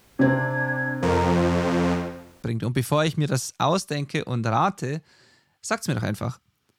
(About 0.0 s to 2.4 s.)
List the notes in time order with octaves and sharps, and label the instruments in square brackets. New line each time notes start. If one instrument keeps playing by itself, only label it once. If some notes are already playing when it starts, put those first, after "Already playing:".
[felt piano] C3 C4 [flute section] D4 G#6
[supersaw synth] F2 [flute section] A#4 C5 A#5
[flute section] C5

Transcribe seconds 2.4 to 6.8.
bringt. Und bevor ich mir das ausdenke und rate, sagt es mir doch einfach.